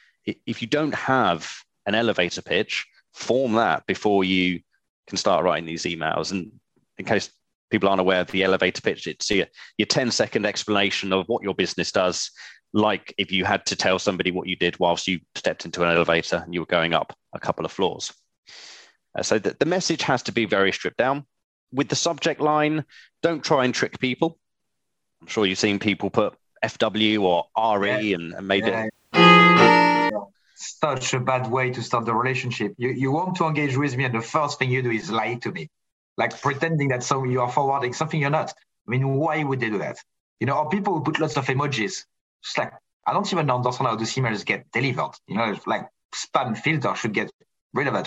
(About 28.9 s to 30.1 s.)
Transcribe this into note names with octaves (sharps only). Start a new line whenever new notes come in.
E3 F3 G#4
D4 A#4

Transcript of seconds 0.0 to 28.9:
If you don't have an elevator pitch, form that before you can start writing these emails. And in case people aren't aware of the elevator pitch, it's your, your 10 second explanation of what your business does, like if you had to tell somebody what you did whilst you stepped into an elevator and you were going up a couple of floors. Uh, so the, the message has to be very stripped down. With the subject line, don't try and trick people. I'm sure you've seen people put FW or RE and, and made Yeah, it.